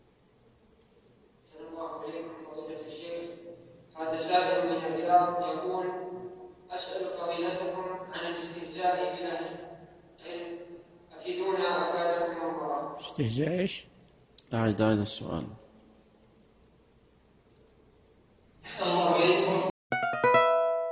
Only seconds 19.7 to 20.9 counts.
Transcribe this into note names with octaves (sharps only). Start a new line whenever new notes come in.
F#5
F5
D#5
B4
E5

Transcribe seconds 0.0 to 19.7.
السلام عليكم فضيلة الشيخ. هذا سائل من الرياض يقول أسأل فضيلتكم عن الاستهزاء أفادكم الله استهزاء إيش؟ أعد أعد السؤال. أحسن الله إليكم.